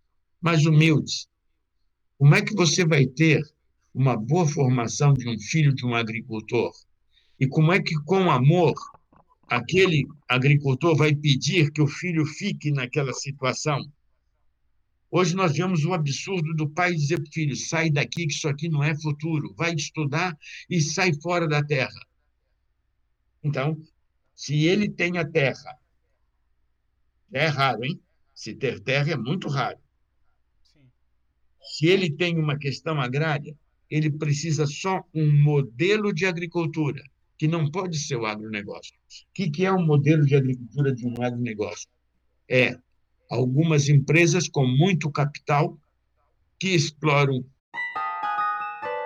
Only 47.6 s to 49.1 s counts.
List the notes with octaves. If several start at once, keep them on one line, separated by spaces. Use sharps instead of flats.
A#5 B5 B6
A#4 F5 G5 A5 D#6
G#5 D#6 F6 F#6
D#6 A#6
D#6 E7
B4 C5 D5 A5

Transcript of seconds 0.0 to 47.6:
mais humildes. Como é que você vai ter uma boa formação de um filho de um agricultor? E como é que, com amor, aquele agricultor vai pedir que o filho fique naquela situação? Hoje nós vemos o absurdo do pai dizer para o filho: sai daqui, que isso aqui não é futuro, vai estudar e sai fora da terra. Então, se ele tem a terra, é raro, hein? Se ter terra é muito raro. Se ele tem uma questão agrária, ele precisa só um modelo de agricultura, que não pode ser o agronegócio. O que, que é um modelo de agricultura de um agronegócio? É algumas empresas com muito capital que exploram